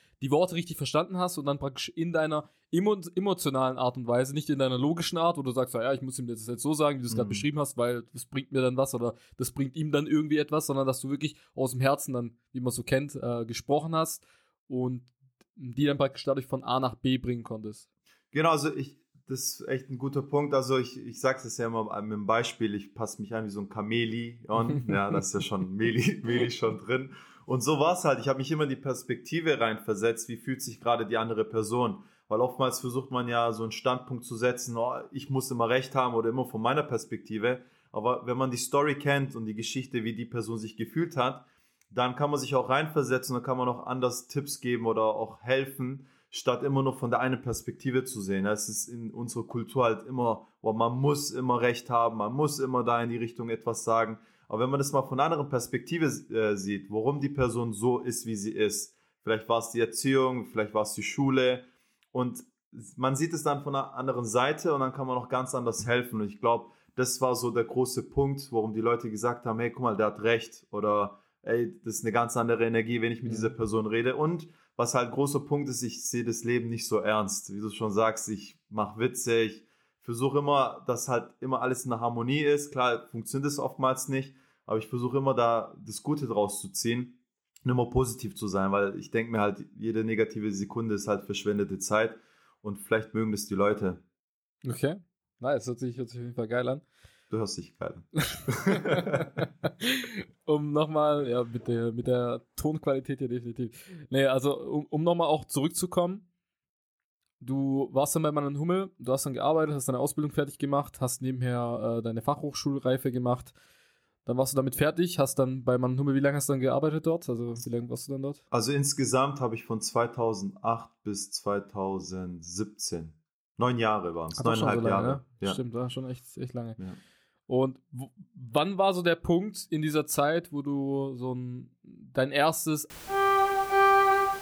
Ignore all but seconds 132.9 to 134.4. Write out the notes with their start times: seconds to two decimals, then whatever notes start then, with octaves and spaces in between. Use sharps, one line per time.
133.09 G4
133.71 G4